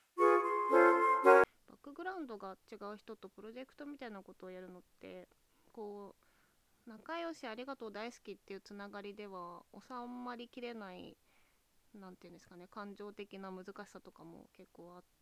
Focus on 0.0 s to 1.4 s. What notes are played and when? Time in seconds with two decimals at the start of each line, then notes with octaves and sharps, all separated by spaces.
0.17 F4 G#4 B4 C#6
0.44 C6
0.70 C#4 F4 A4 C5
1.23 C#4 F#4 A#4 C#5 C6